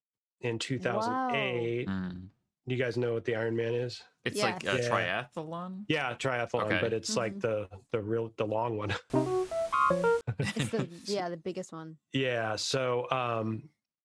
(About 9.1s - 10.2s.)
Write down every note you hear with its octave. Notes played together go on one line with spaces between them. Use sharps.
C3 D#4
F#4
E5
C6 C#6 D#6 F6
F3 C#5
A#4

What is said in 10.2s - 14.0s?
It's the yeah, the biggest one. Yeah. So um